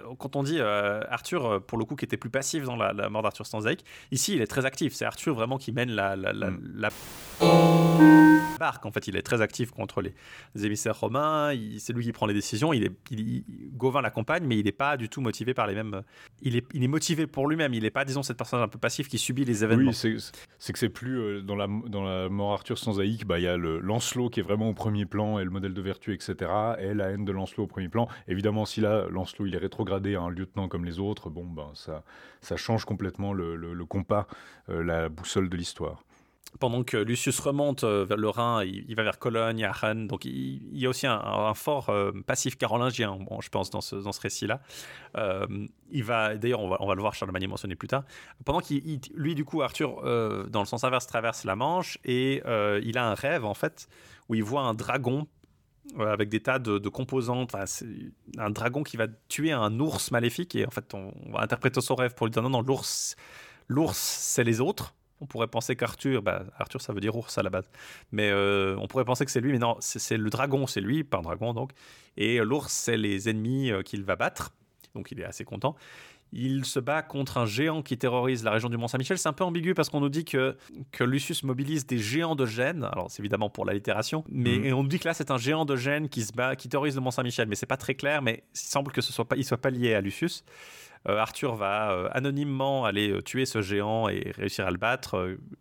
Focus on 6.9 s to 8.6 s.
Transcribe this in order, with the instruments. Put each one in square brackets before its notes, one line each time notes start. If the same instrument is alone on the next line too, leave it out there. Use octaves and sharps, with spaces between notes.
[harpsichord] D3 E3 F3
[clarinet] D#4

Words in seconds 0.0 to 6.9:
quand on dit euh, Arthur, pour le coup, qui était plus passif dans la, mort d'Arthur Stanzaïk, ici il est très actif. C'est Arthur vraiment qui mène la, la, mm.